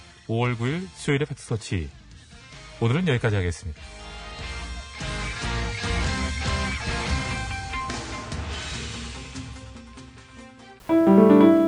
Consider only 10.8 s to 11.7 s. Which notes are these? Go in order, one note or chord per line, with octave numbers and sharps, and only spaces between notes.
E4
G3
A3
D4
E4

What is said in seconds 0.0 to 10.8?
5월 9일 수요일의 팩트서치. 오늘은 여기까지 하겠습니다.